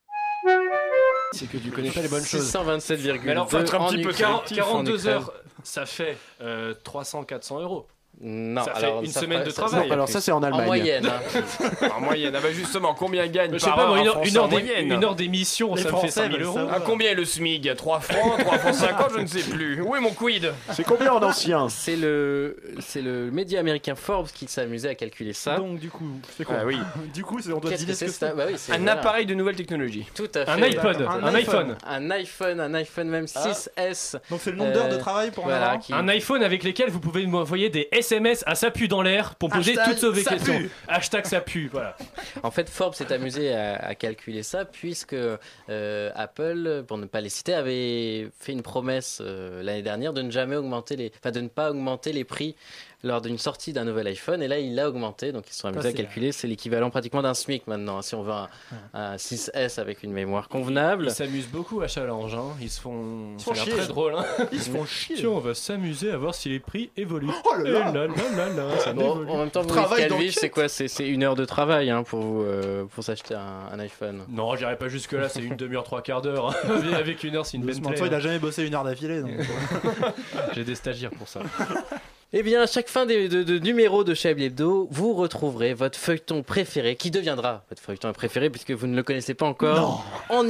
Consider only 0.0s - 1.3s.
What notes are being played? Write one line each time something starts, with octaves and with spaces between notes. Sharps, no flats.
G#5
F#4
D5
C5
E6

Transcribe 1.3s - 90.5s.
C'est que tu connais pas les bonnes choses. 627,2 Mais alors, faut être un en petit peu Ukraine. 40 42 en Ukraine. heures, ça fait euh, 300-400 euros. Non, Ça fait une ça semaine de travail. Alors ça, c'est en En Allemagne. moyenne. hein. En moyenne. Ah bah justement, combien gagne Je sais par pas, heure une un heure, une Français heure en une heure d'émission, Les ça me fait Français 5000 veulent euros. À combien est le SMIG 3 francs 3 francs 50 Je ne sais plus. Où est mon quid C'est combien en ancien? C'est le, c'est le média américain Forbes qui s'amusait à calculer ça. Donc, du coup, c'est quoi? Ah oui. Du coup, c'est- on doit ce c'est que c'est. Bah oui, Un voilà. appareil de nouvelle technologie. Tout à fait. Un iPod, Un iPhone. Un iPhone, un iPhone même 6S. Donc, c'est le nombre d'heures de Euh, travail pour un Un iPhone avec lesquels vous pouvez m'envoyer des SMS à ça pue dans l'air pour poser Hashtag toutes vos ça questions. pue. Hashtag ça pue, voilà. En fait, Forbes s'est amusé à, à calculer ça puisque euh, Apple, pour ne pas les citer, avait fait une promesse euh, l'année dernière de ne jamais augmenter les, enfin de ne pas augmenter les prix lors d'une sortie d'un nouvel iPhone et là il l'a augmenté donc ils se sont amusés à calculer c'est l'équivalent pratiquement d'un SMIC maintenant hein, si on veut un, un 6S avec une mémoire convenable Ils s'amusent beaucoup à Challenge, hein. ils se font. Ils se font chier. très drôle. Hein. Ils se font chier. Tiens, on va s'amuser à voir si les prix évoluent. Oh là là. Là là là là, ça Bon, évolue. en même temps, vous, Travail Yves Calvi, d'enquête. c'est quoi C'est une heure de travail hein, pour vous euh, pour s'acheter un, un iPhone. Non, j'irai pas jusque là, c'est une demi-heure, trois quarts d'heure. hein. Avec une heure, c'est une Bentley. toi, il a jamais bossé une heure d'affilée. donc. J'ai des stagiaires pour ça. Eh bien, à chaque fin de, de, de numéro de Chablis Hebdo, vous retrouverez votre feuilleton préféré, qui deviendra votre feuilleton préféré puisque vous ne le connaissez pas encore, en